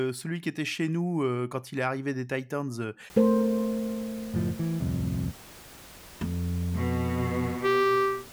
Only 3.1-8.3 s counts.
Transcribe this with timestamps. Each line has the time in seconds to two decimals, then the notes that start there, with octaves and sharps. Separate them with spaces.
3.16 A3 A#4 C5
4.34 F#1 A2 F3
4.59 E3
4.80 D1 C2 F2
6.21 F2
6.75 B2
7.63 G4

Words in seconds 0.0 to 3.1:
celui qui était chez nous euh, quand il est arrivé des Titans, euh,